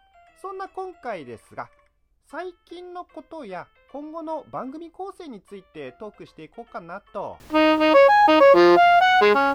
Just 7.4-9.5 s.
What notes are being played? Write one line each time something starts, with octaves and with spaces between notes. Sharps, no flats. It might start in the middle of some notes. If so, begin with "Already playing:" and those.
D#4
D#4
C#5
G#5
D#4
C#5
F3
F5
F#5
G#3
C#4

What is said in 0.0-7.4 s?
そんな今回ですが、最近のことや今後の番組構成についてトークしていこうかなと。